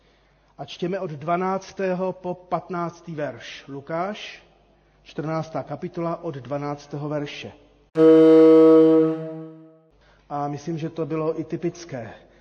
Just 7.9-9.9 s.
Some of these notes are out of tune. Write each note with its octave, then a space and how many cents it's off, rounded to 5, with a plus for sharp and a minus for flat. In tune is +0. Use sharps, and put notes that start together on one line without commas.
D#3 +45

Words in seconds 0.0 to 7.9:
a čtěme od 12. po 15. verš. Lukáš, 14. kapitola od 12. verše.